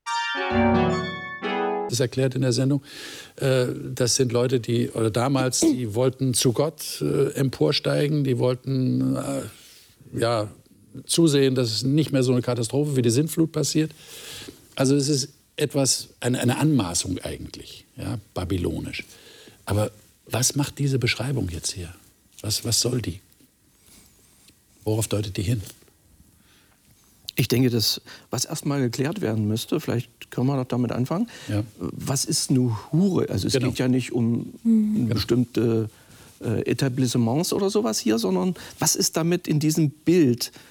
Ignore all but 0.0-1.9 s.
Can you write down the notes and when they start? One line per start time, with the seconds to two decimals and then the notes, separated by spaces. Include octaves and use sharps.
0.06 A#5 D6 F6 G6 A6
0.34 C#4 F#4 G4
0.49 B1 F#2 B2 A#3 G4 D5
0.71 C3 E3 F#3 F#4
0.89 C#6 A6
1.42 G3 B3 E4 G#4 A4